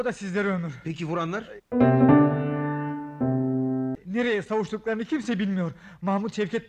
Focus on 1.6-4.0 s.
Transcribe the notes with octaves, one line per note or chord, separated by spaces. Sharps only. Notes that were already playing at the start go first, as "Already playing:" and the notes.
B3
C3 C4
C4
D3 D4
C3 C4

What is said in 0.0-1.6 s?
da sizlere ömür. Peki vuranlar?